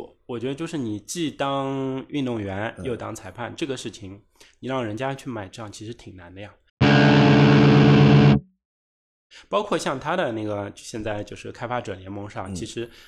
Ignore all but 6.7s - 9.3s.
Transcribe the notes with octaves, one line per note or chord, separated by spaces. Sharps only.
C#2 D3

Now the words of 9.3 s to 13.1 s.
包括像他的那个现在就是开发者联盟上，其实